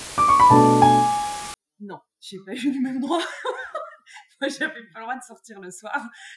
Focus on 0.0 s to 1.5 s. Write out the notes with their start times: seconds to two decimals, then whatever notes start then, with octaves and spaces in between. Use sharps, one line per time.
0.18 D6
0.28 C#6
0.40 B5
0.50 B2 A3 D4 A5
0.82 G#5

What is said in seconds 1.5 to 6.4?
Non, j'ai pas eu les mêmes droits. Moi, j'avais pas le droit de sortir le soir,